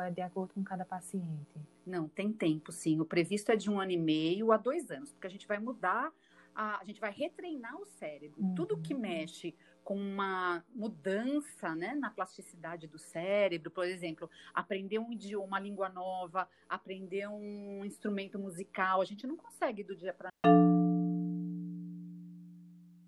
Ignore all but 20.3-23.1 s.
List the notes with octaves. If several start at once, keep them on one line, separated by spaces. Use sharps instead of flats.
F3 D4 A4 F5